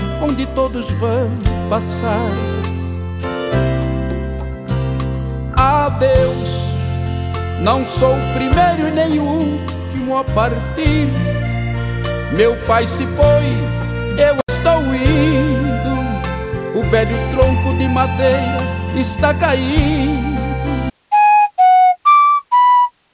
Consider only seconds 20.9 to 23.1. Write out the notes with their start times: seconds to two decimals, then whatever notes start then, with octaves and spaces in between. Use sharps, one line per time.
21.12 G#5
21.58 F#5
22.05 D6
22.52 B5